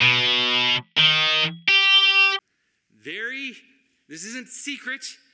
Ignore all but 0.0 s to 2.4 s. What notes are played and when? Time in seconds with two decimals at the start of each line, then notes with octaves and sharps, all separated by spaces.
0.01 B2
0.99 D#3
1.68 G4